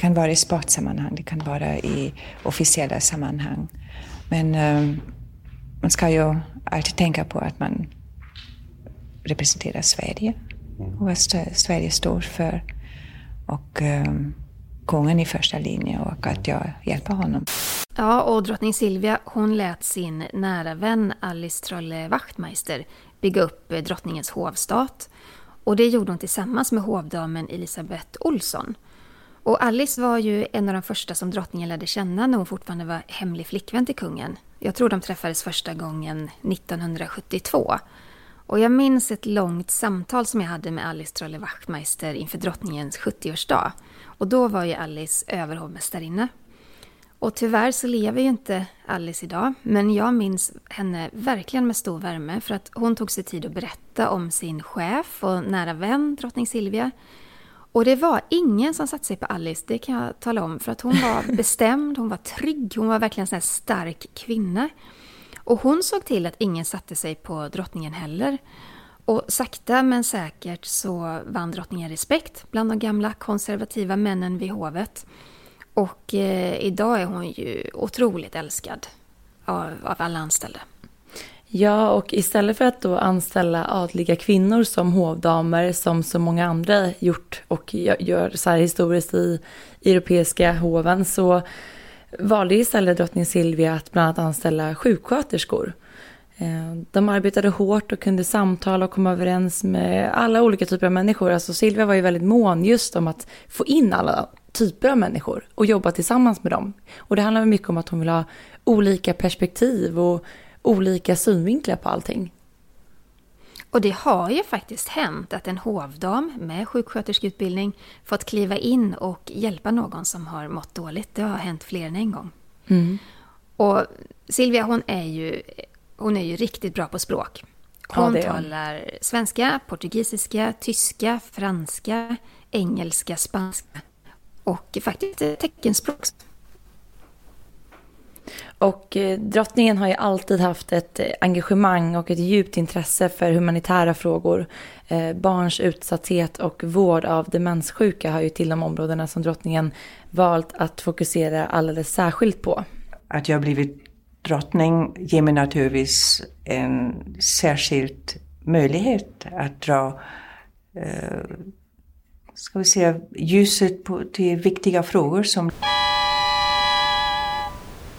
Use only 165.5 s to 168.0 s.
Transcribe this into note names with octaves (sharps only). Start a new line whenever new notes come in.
D5 G#5 B5